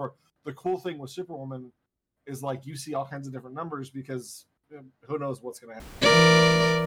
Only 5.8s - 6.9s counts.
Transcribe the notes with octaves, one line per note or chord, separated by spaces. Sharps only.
E3 A#4 D5